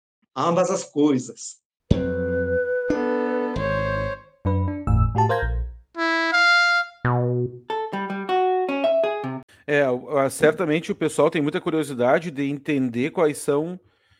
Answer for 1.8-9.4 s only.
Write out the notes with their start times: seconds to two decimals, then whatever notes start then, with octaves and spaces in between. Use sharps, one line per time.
1.91 F2 F#3 C4 B4
2.90 B3 D4 A4
3.56 G#1 C5 C#5
4.45 F#2 D4 B4
4.68 D4
4.87 G1 E2 A2 E6
5.15 A2 F#4 G4 A5
5.29 A#4 C5 F5 G6 G#6 A#6
5.42 A#1
5.97 E4
6.32 F5
7.05 B2
7.70 A4
7.93 G3
8.10 G3
8.29 F#4
8.69 C#4
8.84 E5
9.04 G#4
9.24 C3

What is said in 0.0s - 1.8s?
Ambas as coisas.